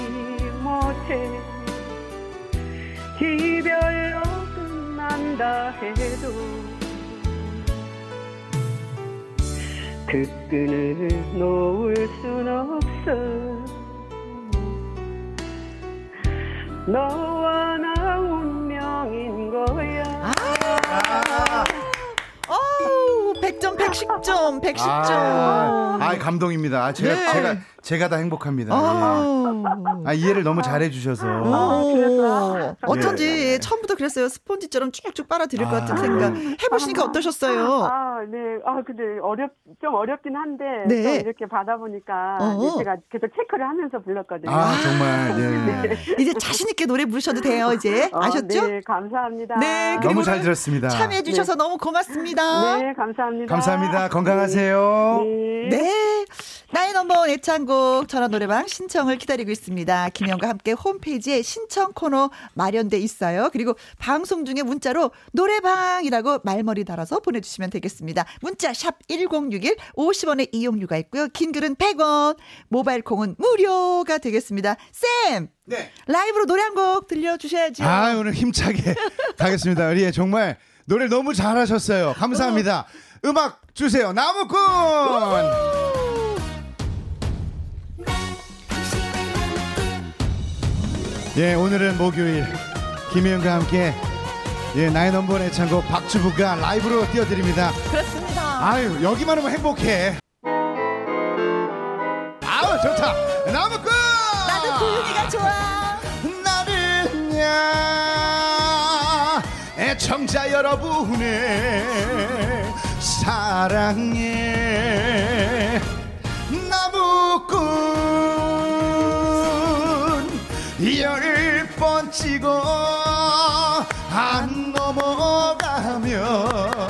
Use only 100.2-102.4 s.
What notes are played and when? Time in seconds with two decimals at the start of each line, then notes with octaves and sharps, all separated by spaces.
100.45 E3 G#3 B3 D#4 A#5
100.75 A2 E3 A3 C4 B5
101.05 F3 G#3 B3 D#4 C6
101.36 F3 A3 D4
101.66 E3 G3 B3
101.97 E3 G#3 C4 D#4 B5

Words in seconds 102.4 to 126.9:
아우, 좋다. 나무꾼! 나도 고윤이가 좋아. 나는야 애청자 여러분의 사랑에 나무꾼 열 번 찍어 안 넘어가면